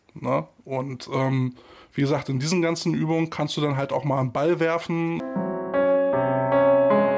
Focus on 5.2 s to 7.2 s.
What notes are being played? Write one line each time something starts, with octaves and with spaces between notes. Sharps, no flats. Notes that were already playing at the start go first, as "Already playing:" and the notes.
Already playing: C4 E4
F#3
C#4
C3
C#4
G#3